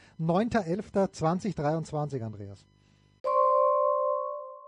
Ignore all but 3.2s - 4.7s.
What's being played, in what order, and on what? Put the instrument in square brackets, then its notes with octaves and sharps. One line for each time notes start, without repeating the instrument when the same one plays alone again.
[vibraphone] C5 D5 C6 C#6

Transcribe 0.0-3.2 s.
9.11.2023, Andreas.